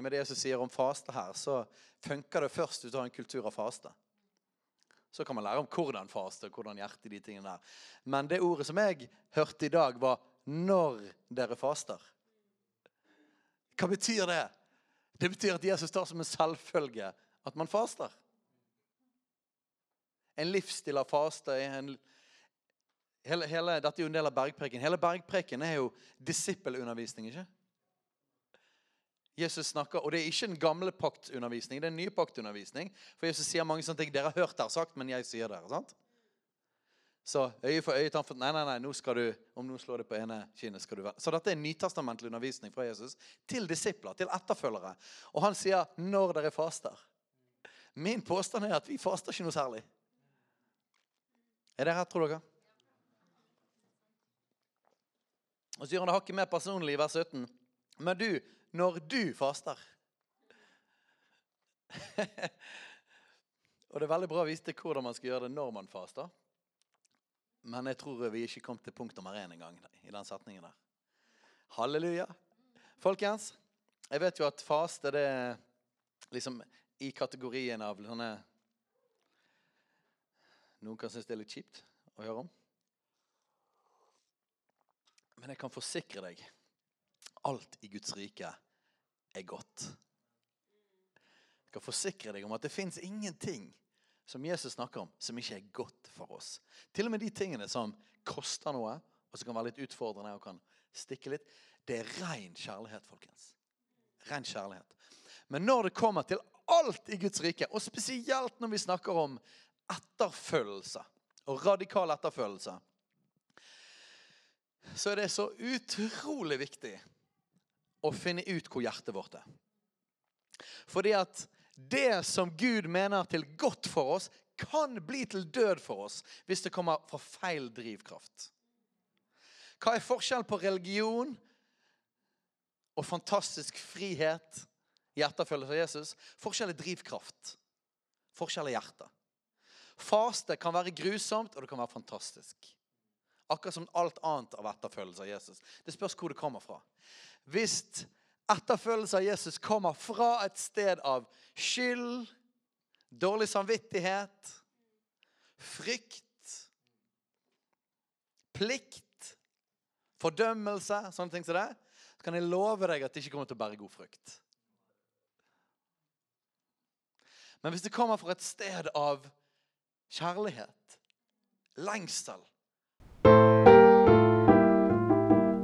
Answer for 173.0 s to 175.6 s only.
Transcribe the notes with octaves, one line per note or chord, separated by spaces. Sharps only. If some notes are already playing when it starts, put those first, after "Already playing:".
A2 A4 C5
G3 A#3 G4 A#4
A2 F4 A4
G3 A#3 E4 G4
A2 F4
E4 G4
G3 A#3 E4 G4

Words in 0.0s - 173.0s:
med det som sier om faste her, så funker det først du tar en kultur av faste. Så kan man lære om hvordan faste, hvordan hjerte de tingene der. Men det ordet som jeg hørte i dag, var 'når dere faster'. Hva betyr det? Det betyr at Jesus tar som en selvfølge at man faster. En livsstil av faste. En, hele, hele, dette er jo en del av bergpreken. Hele bergpreken er jo disippelundervisning. ikke? Jesus snakker, Og det er ikke en gamle paktundervisning, det er en ny paktundervisning. For Jesus sier mange sånne ting. Dere har hørt det sagt, men jeg sier det. sant? Så øye for øye, tann for Nei, nei, nei, nå skal du, om noen slår det på ene kinnet, skal du være Så dette er en nytestamentlig undervisning fra Jesus til disipler, til etterfølgere. Og han sier 'når dere faster'. Min påstand er at vi faster ikke noe særlig. Er det rett, tror dere? Og så gjør han det hakket mer personlig i vers 17. Men du, når du faster Og det er veldig bra å vise til hvordan man skal gjøre det når man faster. Men jeg tror vi ikke kom til punkt nummer én engang i den setningen der. Halleluja. Folkens, jeg vet jo at faste det er liksom i kategorien av sånne Noen kan synes det er litt kjipt å høre om. Men jeg kan forsikre deg alt i Guds rike er godt. Jeg kan forsikre deg om at det fins ingenting som Jesus snakker om, som ikke er godt for oss. Til og med de tingene som koster noe, og som kan være litt utfordrende og kan stikke litt, det er ren kjærlighet, folkens. Ren kjærlighet. Men når det kommer til alt i Guds rike, og spesielt når vi snakker om etterfølgelse og radikal etterfølgelse, så er det så utrolig viktig å finne ut hvor hjertet vårt er. Fordi at det som Gud mener til godt for oss, kan bli til død for oss hvis det kommer fra feil drivkraft. Hva er forskjellen på religion og fantastisk frihet i etterfølgelse av Jesus? Forskjell er drivkraft. Forskjell er hjerte. Faste kan være grusomt, og det kan være fantastisk. Akkurat som alt annet av etterfølgelse av Jesus. Det spørs hvor det kommer fra. Hvis etterfølgelse av Jesus kommer fra et sted av skyld, dårlig samvittighet, frykt, plikt, fordømmelse, sånne ting som det, så kan jeg love deg at det ikke kommer til å bære god frukt. Men hvis det kommer fra et sted av kjærlighet, lengsel,